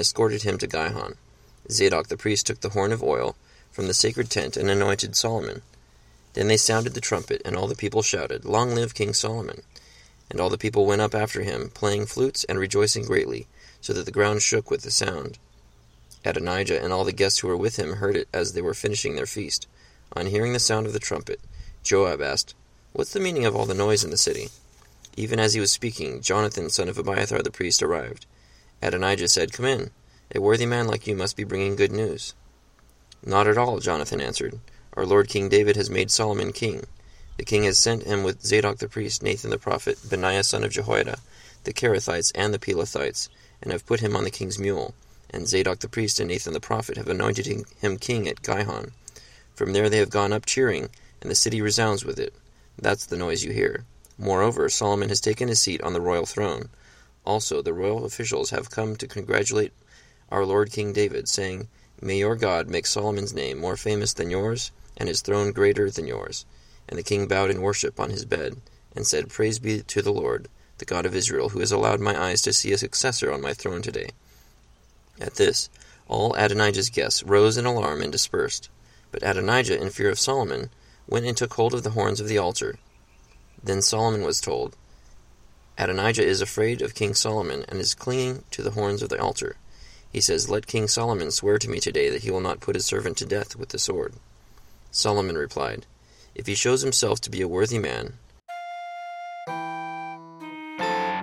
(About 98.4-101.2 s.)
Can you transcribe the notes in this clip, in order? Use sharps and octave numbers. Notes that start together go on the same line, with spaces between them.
F5
E3 G5
D#4
F#2 F3 A4 A5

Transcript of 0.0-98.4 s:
escorted him to Gihon. Zadok the priest took the horn of oil from the sacred tent and anointed Solomon. Then they sounded the trumpet, and all the people shouted, Long live King Solomon! And all the people went up after him, playing flutes and rejoicing greatly. so that the ground shook with the sound. Adonijah and all the guests who were with him heard it as they were finishing their feast. On hearing the sound of the trumpet, Joab asked, What's the meaning of all the noise in the city? Even as he was speaking, Jonathan, son of Abiathar the priest, arrived. Adonijah said, Come in. A worthy man like you must be bringing good news. Not at all, Jonathan answered. Our Lord King David has made Solomon king. The king has sent him with Zadok the priest, Nathan the prophet, Benaiah son of Jehoiada, the Kerethites and the Pelethites, and have put him on the king's mule. And Zadok the priest and Nathan the prophet have anointed him king at Gihon. From there they have gone up cheering, and the city resounds with it. That's the noise you hear. Moreover, Solomon has taken his seat on the royal throne. Also, the royal officials have come to congratulate our Lord King David, saying, May your God make Solomon's name more famous than yours, and his throne greater than yours. And the king bowed in worship on his bed, and said, Praise be to the Lord, the God of Israel, who has allowed my eyes to see a successor on my throne today. At this, all Adonijah's guests rose in alarm and dispersed. But Adonijah, in fear of Solomon, went and took hold of the horns of the altar. Then Solomon was told, Adonijah is afraid of King Solomon, and is clinging to the horns of the altar. He says, Let King Solomon swear to me today that he will not put his servant to death with the sword. Solomon replied, If he shows himself to be a worthy man,